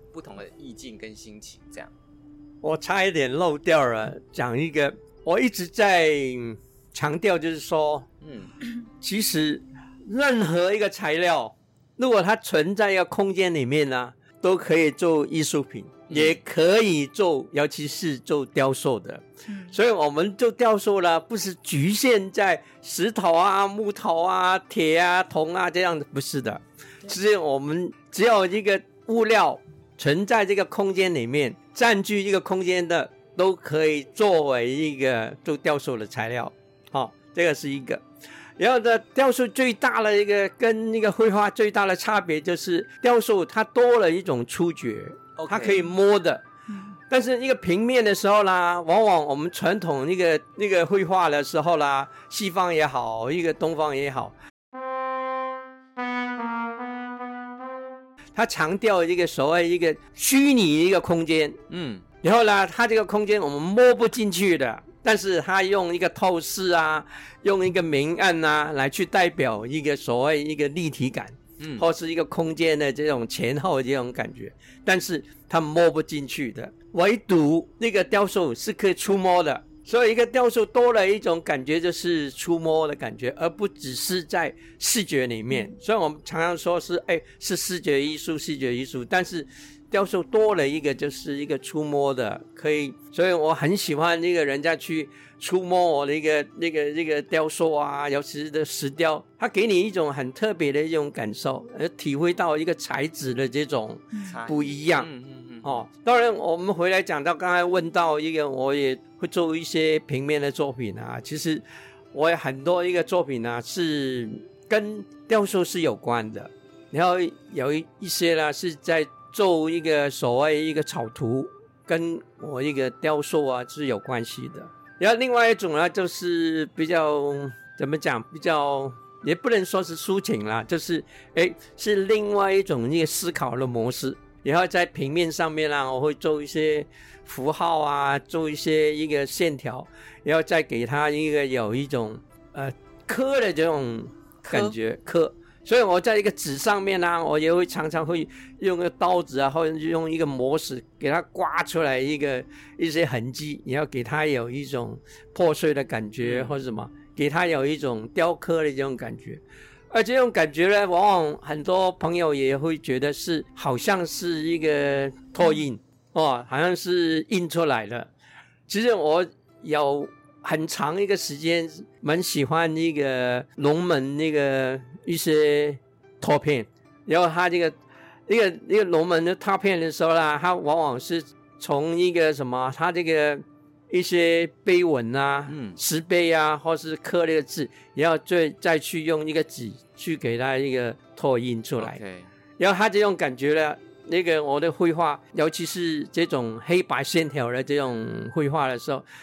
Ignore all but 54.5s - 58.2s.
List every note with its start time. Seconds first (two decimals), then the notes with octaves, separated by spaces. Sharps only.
54.75 C4
55.98 B3
56.38 A#3
56.78 B3
57.19 B3
57.59 C4